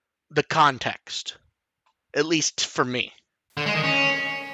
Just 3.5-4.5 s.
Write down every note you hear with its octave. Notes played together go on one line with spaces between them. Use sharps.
D3
G#3
D#3
C#4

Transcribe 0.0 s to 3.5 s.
the context at least for me